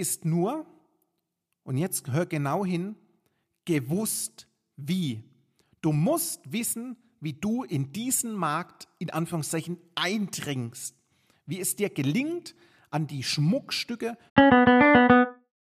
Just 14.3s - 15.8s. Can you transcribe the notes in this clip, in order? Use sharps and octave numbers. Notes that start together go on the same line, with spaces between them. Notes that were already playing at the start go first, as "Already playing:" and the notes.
C#4
B3
B3
D4
B3
B3